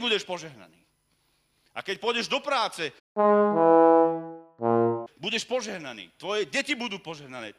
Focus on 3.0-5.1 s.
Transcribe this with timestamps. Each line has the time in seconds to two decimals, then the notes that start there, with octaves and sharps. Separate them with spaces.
3.17 G#3
3.54 E3
4.61 A#2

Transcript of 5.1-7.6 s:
budeš požehnaný. Tvoje deti budú požehnané,